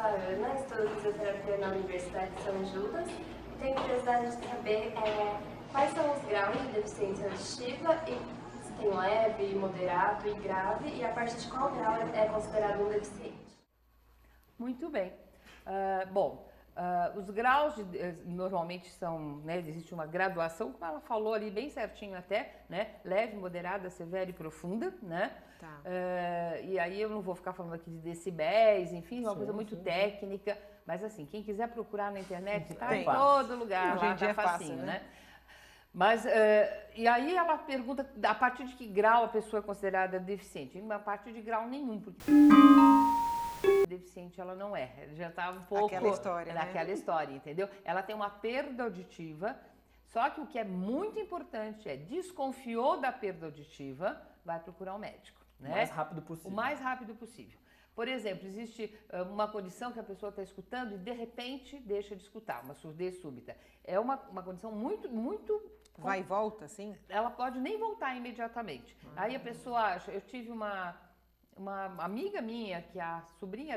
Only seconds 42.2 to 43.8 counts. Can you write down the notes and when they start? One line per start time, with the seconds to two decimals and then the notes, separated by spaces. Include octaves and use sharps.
42.28 D4
42.50 A3 C#4 C6 D#6
42.78 A#5
43.64 G4